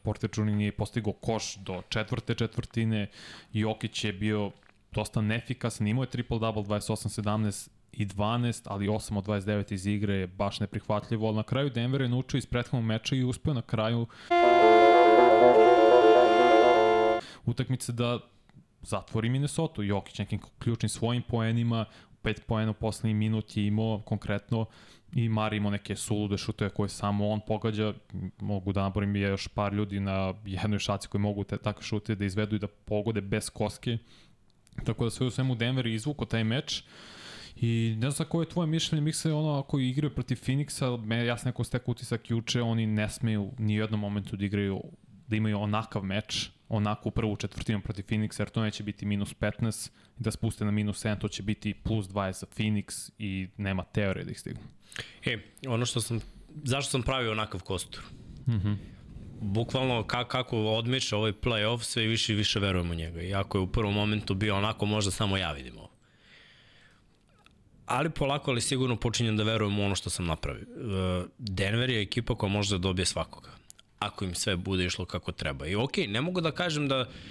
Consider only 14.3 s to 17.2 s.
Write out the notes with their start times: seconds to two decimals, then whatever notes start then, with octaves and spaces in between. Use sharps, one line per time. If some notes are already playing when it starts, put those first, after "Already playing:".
Already playing: F4
14.42 B2
14.61 A2
14.81 A2
14.92 B2
15.04 A2
15.17 B2
15.29 A2
15.41 B2
15.54 A2 F4
15.65 B2
15.77 A2
15.90 B2
16.01 A2
16.14 B2
16.26 A2
16.38 B2
16.51 A2
16.62 B2
16.74 A2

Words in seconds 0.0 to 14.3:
Porter Jr. nije postigao koš do četvrte četvrtine Jokić je bio dosta neefikasan, imao je triple-double 28-17 i 12, ali 8 od 29 iz igre je baš neprihvatljivo, ali na kraju Denver je naučio iz prethodnog meča i uspeo na kraju